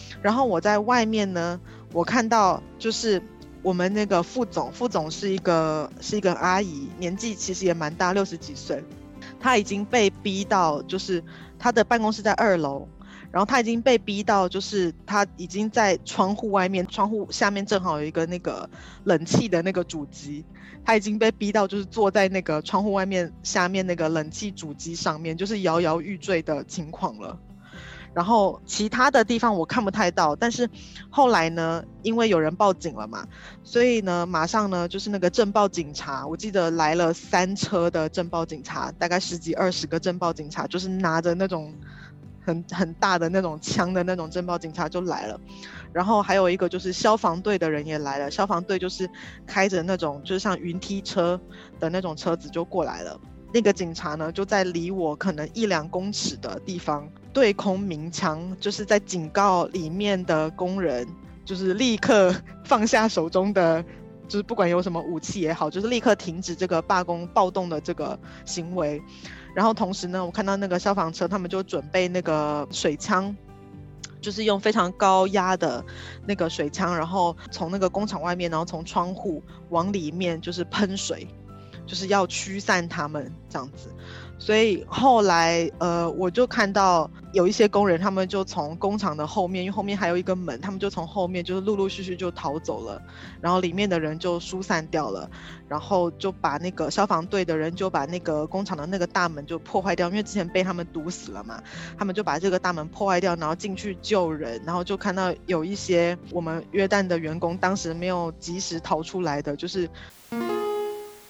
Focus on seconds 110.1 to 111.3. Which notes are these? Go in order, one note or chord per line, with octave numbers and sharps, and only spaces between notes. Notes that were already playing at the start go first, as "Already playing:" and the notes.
A#3
F4
G#4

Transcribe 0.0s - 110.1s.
然后我在外面呢，我看到就是我们那个副总，副总是一个是一个阿姨，年纪其实也蛮大，六十几岁。她已经被逼到，就是她的办公室在二楼。然后他已经被逼到，就是他已经在窗户外面，窗户下面正好有一个那个冷气的那个主机，他已经被逼到，就是坐在那个窗户外面下面那个冷气主机上面，就是摇摇欲坠的情况了。然后其他的地方我看不太到，但是后来呢，因为有人报警了嘛，所以呢，马上呢就是那个镇暴警察，我记得来了三车的镇暴警察，大概十几二十个镇暴警察，就是拿着那种。很很大的那种枪的那种镇暴警察就来了，然后还有一个就是消防队的人也来了，消防队就是开着那种就是像云梯车的那种车子就过来了。那个警察呢就在离我可能一两公尺的地方对空鸣枪，就是在警告里面的工人，就是立刻 放下手中的，就是不管有什么武器也好，就是立刻停止这个罢工暴动的这个行为。然后同时呢，我看到那个消防车，他们就准备那个水枪，就是用非常高压的那个水枪，然后从那个工厂外面，然后从窗户往里面就是喷水，就是要驱散他们这样子。所以后来，呃，我就看到有一些工人，他们就从工厂的后面，因为后面还有一个门，他们就从后面就是陆陆续续就逃走了，然后里面的人就疏散掉了，然后就把那个消防队的人就把那个工厂的那个大门就破坏掉，因为之前被他们堵死了嘛，他们就把这个大门破坏掉，然后进去救人，然后就看到有一些我们约旦的员工当时没有及时逃出来的，就是